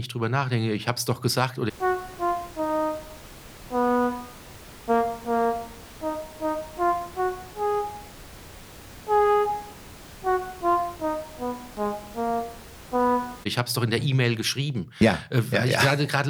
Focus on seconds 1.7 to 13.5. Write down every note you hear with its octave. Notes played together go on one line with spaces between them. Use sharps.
F#4
F4
D#4
B3
A#3
A#3
D#4
D#4
F4
F#4
G#4
G#4
F#4
F4
D#4
B3
G#3
A#3
B3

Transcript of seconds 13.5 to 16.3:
ich habe es doch in der E-Mail geschrieben. Ja, äh, ja, ich ja. Gerade,